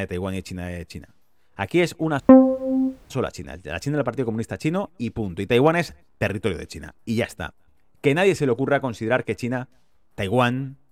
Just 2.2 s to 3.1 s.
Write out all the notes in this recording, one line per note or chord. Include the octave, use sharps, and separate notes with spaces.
C4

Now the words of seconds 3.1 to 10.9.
sola China, la China del Partido Comunista Chino y punto. Y Taiwán es territorio de China. Y ya está. Que nadie se le ocurra considerar que China, Taiwán,